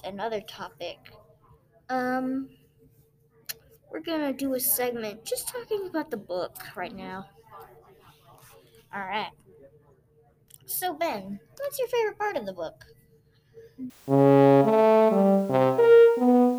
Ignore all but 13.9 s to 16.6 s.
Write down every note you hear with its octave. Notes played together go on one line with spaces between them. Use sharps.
C#3
A3
G3
C3
A#4
B3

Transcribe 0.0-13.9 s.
another topic. Um, we're gonna do a segment just talking about the book right now. Alright. So, Ben, what's your favorite part of the book?